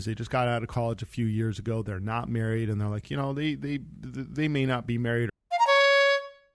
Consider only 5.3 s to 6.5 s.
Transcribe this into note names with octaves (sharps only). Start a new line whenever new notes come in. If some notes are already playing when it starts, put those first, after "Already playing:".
F5
A#5
C#5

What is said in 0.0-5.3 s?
They just got out of college a few years ago. They're not married and they're like, you know, they they they may not be married